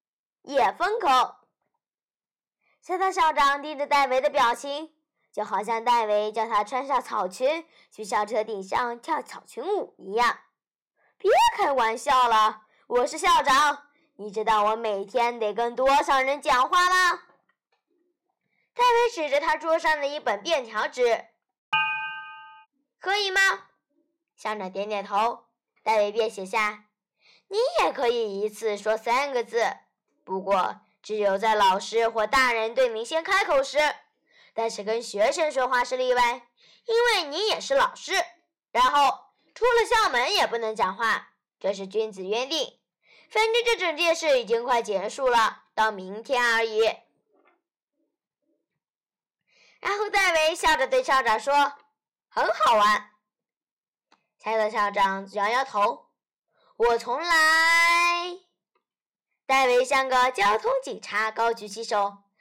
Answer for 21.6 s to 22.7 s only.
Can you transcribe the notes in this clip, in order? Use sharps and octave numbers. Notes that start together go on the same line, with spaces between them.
A5 D#6 G6 D#7 F7 F#7